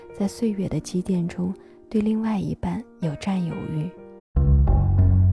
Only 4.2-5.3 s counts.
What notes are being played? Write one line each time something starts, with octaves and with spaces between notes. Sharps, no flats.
C#2
F#1
F#2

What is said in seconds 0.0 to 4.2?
在岁月的积淀中，对另外一半有占有欲，